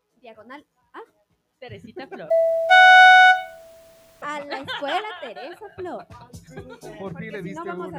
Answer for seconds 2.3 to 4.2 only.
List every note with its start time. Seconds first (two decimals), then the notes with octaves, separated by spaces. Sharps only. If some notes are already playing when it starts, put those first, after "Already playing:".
Already playing: E5
2.70 F#5